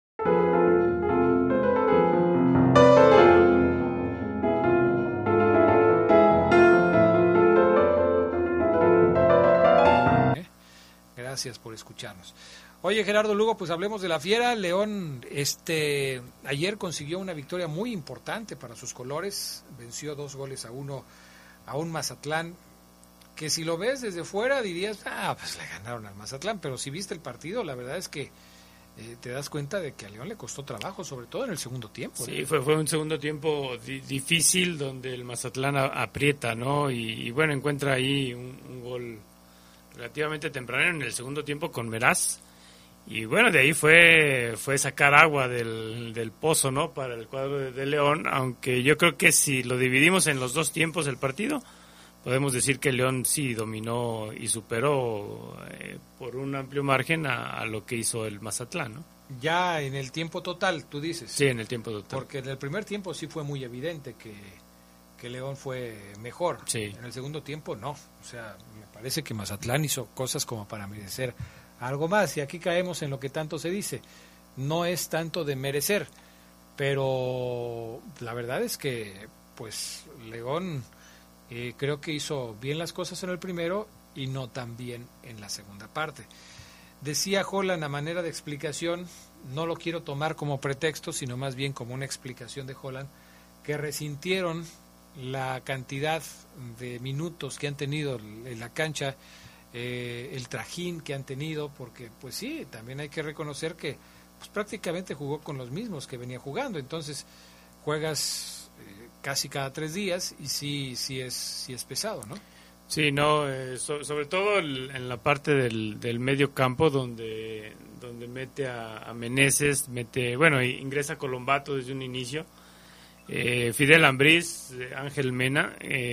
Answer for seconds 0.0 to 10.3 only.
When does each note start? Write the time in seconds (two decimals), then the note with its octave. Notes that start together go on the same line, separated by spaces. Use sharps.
0.19 A4
0.25 F3 G#4 B4
0.39 G#4 B4
0.46 C4
0.53 F4 A4
0.67 E1 F4
0.88 E1
1.02 G#4
1.09 C3 F4 A4
1.30 C3
1.50 G#3 C5
1.63 B4
1.71 C4 A4
1.88 F3 G#4 B4
2.13 F3
2.34 C3
2.55 C2
2.75 C3 B4 D5
2.97 E3 A4 C5
3.11 G#4
3.18 F2 F4 A4
3.38 G#3
3.59 F1
3.80 F2
4.01 A1
4.22 G#3
4.42 B2 E4 G#4
4.64 C2 F4
4.84 G#1
5.05 G#2
5.26 G#3 F4 A4
5.40 F4
5.47 D4
5.54 E4 G#4
5.68 A1 F4 A4
5.89 E3
6.09 G#3 E4 G#4
6.30 F1
6.51 A3 F4
6.73 F3
6.93 A2 E4
7.14 E3 F4
7.35 G#3 F4 A4
7.56 G#3 A4 C5
7.76 F2 B4 D5
7.97 F2 A4 C5
8.18 E2
8.33 F4
8.39 E2
8.46 F4
8.60 G#2 E4 G#4
8.74 B4
8.81 F3 F4 A4
9.02 F1
9.15 C5 E5
9.22 F3
9.29 B4 D5
9.43 B3 C5 E5
9.55 E5
9.64 B3 D5 F5
9.78 G#5
9.85 B2 F5 A5
10.06 C2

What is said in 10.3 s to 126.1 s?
¿eh? Gracias por escucharnos. Oye, Gerardo Lugo, pues hablemos de la fiera. León, este, ayer consiguió una victoria muy importante para sus colores. Venció dos goles a uno a un Mazatlán que si lo ves desde fuera dirías, ah, pues le ganaron al Mazatlán. Pero si viste el partido, la verdad es que eh, te das cuenta de que a León le costó trabajo, sobre todo en el segundo tiempo. Sí, fue, fue un segundo tiempo difícil donde el Mazatlán aprieta, ¿no? Y, bueno, encuentra ahí un, un, gol relativamente temprano en el segundo tiempo con Meraz y bueno, de ahí fue, fue sacar agua del, del pozo, ¿no? Para el cuadro de, León, aunque yo creo que si lo dividimos en los dos tiempos del partido, podemos decir que León sí dominó y superó eh, por un amplio margen a, lo que hizo el Mazatlán, ¿no? Ya en el tiempo total, tú dices. Sí, en el tiempo total. Porque en el primer tiempo sí fue muy evidente que, que León fue mejor. Sí. En el segundo tiempo no. O sea, me parece que Mazatlán hizo cosas como para merecer algo más. Y aquí caemos en lo que tanto se dice. No es tanto de merecer, pero la verdad es que, pues, León eh, creo que hizo bien las cosas en el primero y no tan bien en la segunda parte. Decía Holland a manera de explicación, no lo quiero tomar como pretexto, sino más bien como una explicación de Holland, que resintieron la cantidad de minutos que han tenido en la cancha eh, el trajín que han tenido, porque pues sí, también hay que reconocer que pues, prácticamente jugó con los mismos que venía jugando, entonces juegas eh, casi cada tres días y sí, sí es, sí es pesado, ¿no? Sí, no, eh, sobre todo en la parte del, del, medio campo donde, donde mete a, a Meneses, mete, bueno, ingresa Colombato desde un inicio. Fidel Ambriz, Ángel Mena,